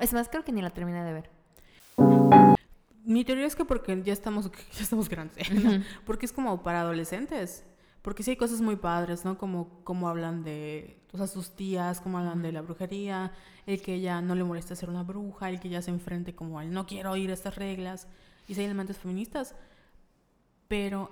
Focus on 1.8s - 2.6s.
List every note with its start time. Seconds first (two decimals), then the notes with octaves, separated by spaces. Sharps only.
1.98 C#3 G3 B3
2.32 C#3 G3 B3 G#5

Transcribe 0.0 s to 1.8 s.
es más, creo que ni la terminé de ver.